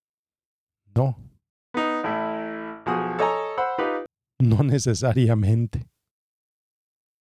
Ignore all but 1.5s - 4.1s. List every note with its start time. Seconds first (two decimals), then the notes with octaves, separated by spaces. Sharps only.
1.74 B3 D#4
2.03 A1 A2 E4
2.86 B1 F3 F#4 G#4 D#6
3.19 A4 C#5 D#5 G#5 A#5
3.57 C5 F#5 B5 E6
3.78 D#4 F4 G4 B4